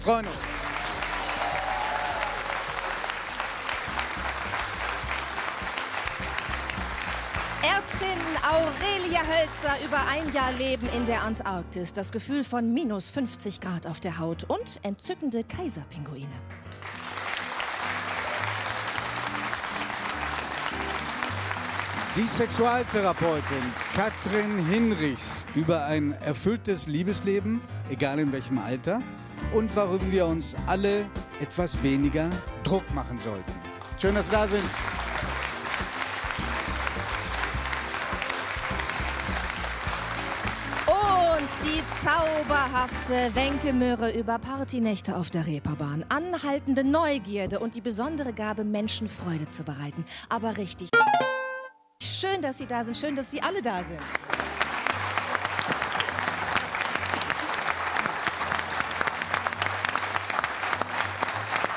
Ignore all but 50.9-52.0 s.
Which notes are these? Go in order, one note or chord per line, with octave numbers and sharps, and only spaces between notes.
A#4
A5
G#5
F5
C5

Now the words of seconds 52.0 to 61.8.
schön, dass Sie da sind. Schön, dass Sie alle da sind.